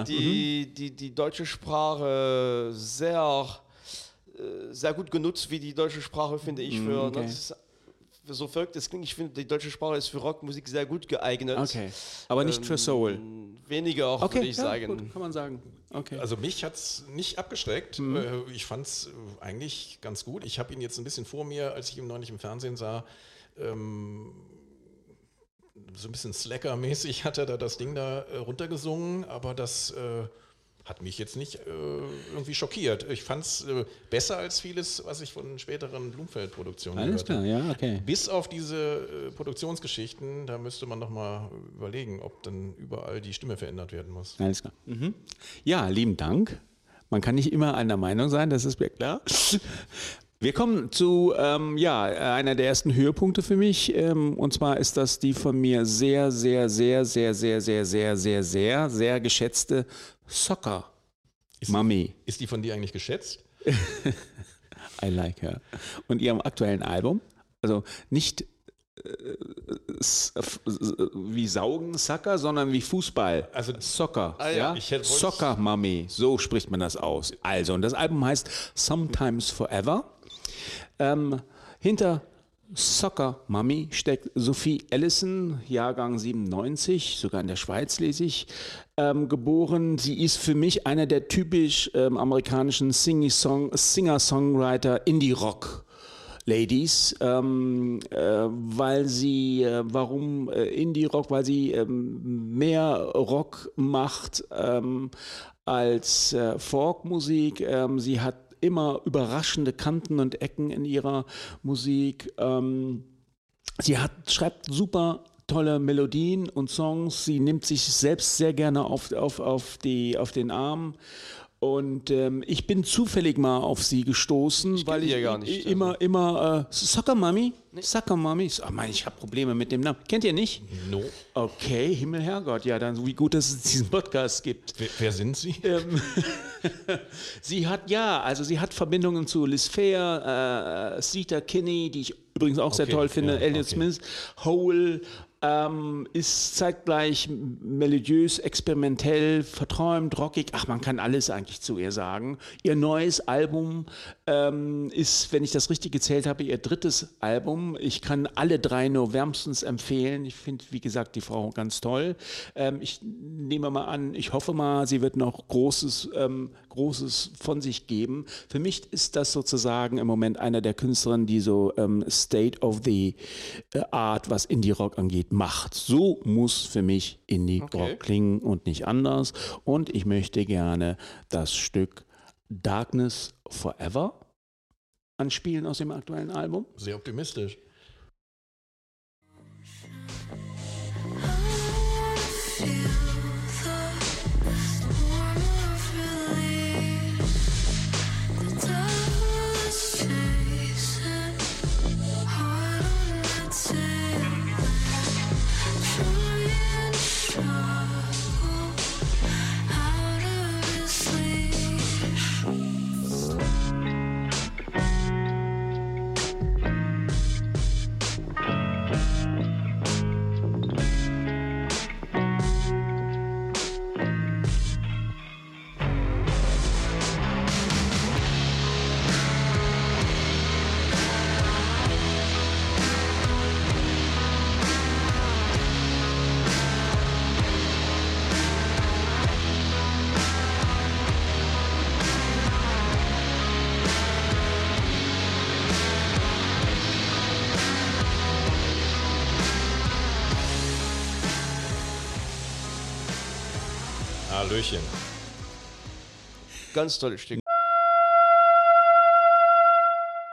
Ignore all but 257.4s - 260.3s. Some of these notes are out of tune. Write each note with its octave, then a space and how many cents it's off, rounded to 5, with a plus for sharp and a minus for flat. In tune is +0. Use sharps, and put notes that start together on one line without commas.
F5 -40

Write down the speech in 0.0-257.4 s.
Mhm. die, die, die deutsche Sprache sehr, äh, sehr gut genutzt, wie die deutsche Sprache, finde ich. Für, okay. So verrückt es klingt, ich finde, die deutsche Sprache ist für Rockmusik sehr gut geeignet. Okay. Aber nicht für Ähm, Soul. Weniger auch, Okay, würde ich ja, sagen. Gut, kann man sagen. Okay. Also mich hat es nicht abgeschreckt. Mhm. Äh, Ich fand es eigentlich ganz gut. Ich habe ihn jetzt ein bisschen vor mir, als ich ihn neulich im Fernsehen sah. Ähm, so ein bisschen Slacker-mäßig hat er da das Ding da äh, runtergesungen, aber das äh, hat mich jetzt nicht äh, irgendwie schockiert. Ich fand es äh, besser als vieles, was ich von späteren Blumfeld-Produktionen Alles klar, ja, okay. Bis auf diese äh, Produktionsgeschichten, da müsste man nochmal überlegen, ob dann überall die Stimme verändert werden muss. Alles klar. Mhm. Ja, lieben Dank. Man kann nicht immer einer Meinung sein, das ist mir klar. Wir kommen zu ähm, ja, einer der ersten Höhepunkte für mich. Ähm, und zwar ist das die von mir sehr, sehr, sehr, sehr, sehr, sehr, sehr, sehr, sehr, sehr geschätzte Soccer Mami. Ist die von dir eigentlich geschätzt? I like her. Und ihrem aktuellen Album, also nicht äh, wie Saugen, Sucker, sondern wie Fußball. Also- Soccer. Ah ja, ja, Soccer Mami, so spricht man das aus. Also, und das Album heißt Sometimes Forever. Ähm, hinter Soccer Mami steckt Sophie Ellison, Jahrgang 97, sogar in der Schweiz lese ich, ähm, geboren. Sie ist für mich einer der typisch ähm, amerikanischen Singer-Songwriter Indie-Rock. Ladies, ähm, äh, weil sie, äh, warum äh, Indie-Rock? Weil sie ähm, mehr Rock macht ähm, als äh, Folkmusik. Ähm, sie hat immer überraschende Kanten und Ecken in ihrer Musik. Ähm, Sie hat, schreibt super tolle Melodien und Songs. Sie nimmt sich selbst sehr gerne auf, auf, auf, die, auf den Arm. Und ähm, ich bin zufällig mal auf sie gestoßen, weil die ich ja gar nicht, immer, immer, äh, Soccer Mami, Soccer Mami. Oh Mann, ich habe Probleme mit dem Namen. Kennt ihr nicht? No. Okay, Himmel, Herrgott, ja, dann wie gut, dass es diesen Podcast gibt. Wer, wer sind Sie? Ähm, sie hat ja, also sie hat Verbindungen zu Liz Fair, äh, Sita Kinney, die ich übrigens auch sehr Okay, toll finde, ja, Elliot okay. Smith, Hole, ähm, ist zeitgleich melodiös, experimentell, verträumt, rockig. Ach, man kann alles eigentlich zu ihr sagen. Ihr neues Album ähm, ist, wenn ich das richtig gezählt habe, ihr drittes Album. Ich kann alle drei nur wärmstens empfehlen. Ich finde, wie gesagt, die Frau ganz toll. Ähm, ich nehme mal an, ich hoffe mal, sie wird noch Großes, ähm, Großes von sich geben. Für mich ist das sozusagen im Moment einer der Künstlerinnen, die so ähm, State of the Art, was Indie-Rock angeht, macht. So muss für mich Indie-Rock Okay. klingen und nicht anders. Und ich möchte gerne das Stück Darkness Forever anspielen aus dem aktuellen Album. Sehr optimistisch. Ganz tolles Stück.